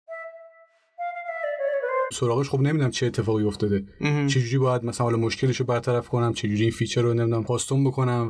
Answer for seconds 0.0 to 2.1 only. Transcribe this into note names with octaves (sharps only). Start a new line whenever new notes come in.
E5
F5
F5
F5
E5
D5
C#5
D5
C#5
B4
C5